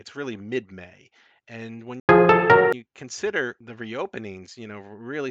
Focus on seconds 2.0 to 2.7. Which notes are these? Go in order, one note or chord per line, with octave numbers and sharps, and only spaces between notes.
F3 G#4 G#5
A4 A5
F#3 A#4 A#5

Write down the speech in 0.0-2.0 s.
It's really mid-may and when